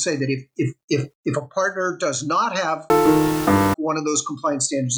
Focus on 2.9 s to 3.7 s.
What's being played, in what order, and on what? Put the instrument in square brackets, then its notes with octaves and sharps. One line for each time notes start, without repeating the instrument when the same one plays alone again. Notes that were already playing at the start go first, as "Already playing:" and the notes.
Already playing: [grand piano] D#3 F4 A4
D#3
G2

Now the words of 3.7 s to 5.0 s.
one of those compliance standards